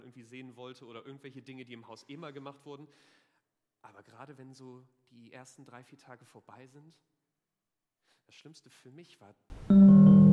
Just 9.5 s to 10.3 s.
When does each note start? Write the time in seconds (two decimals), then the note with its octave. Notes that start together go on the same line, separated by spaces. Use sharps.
9.70 G3
9.89 D#3
10.07 D#3